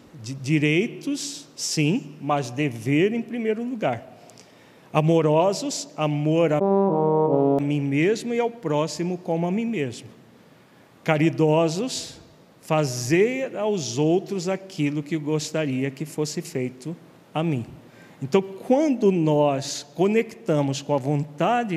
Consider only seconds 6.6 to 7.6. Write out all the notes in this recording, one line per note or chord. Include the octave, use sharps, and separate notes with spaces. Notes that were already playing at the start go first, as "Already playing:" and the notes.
Already playing: G3
D#3
C#3